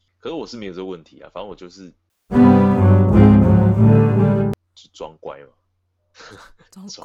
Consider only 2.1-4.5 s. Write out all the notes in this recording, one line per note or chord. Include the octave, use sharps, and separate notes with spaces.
G2 C3 G3 B3
G2 F#3
C#2 G#2 F3 G#3 C4
G#2 F3 F#3
A1 A2 D3 G3 A3
D3 G3 G#3